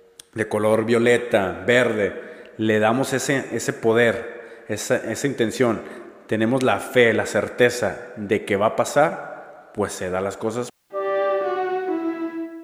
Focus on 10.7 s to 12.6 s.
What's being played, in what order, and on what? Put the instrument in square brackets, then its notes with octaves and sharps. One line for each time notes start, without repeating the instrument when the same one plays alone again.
[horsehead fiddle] G4 [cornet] D5
[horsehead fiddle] F#4
E4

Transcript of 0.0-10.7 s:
de color violeta, verde, le damos ese, ese poder, esa, esa intención, tenemos la fe, la certeza de que va a pasar, pues se da las cosas,